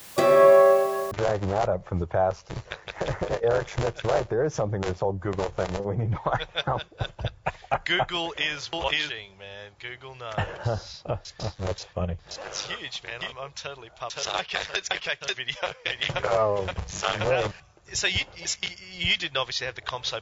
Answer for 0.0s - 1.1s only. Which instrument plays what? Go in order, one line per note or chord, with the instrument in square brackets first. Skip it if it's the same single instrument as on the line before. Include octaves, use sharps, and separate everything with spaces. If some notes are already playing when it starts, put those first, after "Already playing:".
[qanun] G3 E5 [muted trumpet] C#5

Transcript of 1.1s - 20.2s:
dragging that up from the past, Eric Schmidt's right. There is something to this whole Google thing that we need to watch out. Google is watching, man. Google knows. That's funny. That's huge, man. I'm, I'm totally pumped. So, okay, let's get back to the video. Oh, So, man. So you, you didn't obviously have the ComSci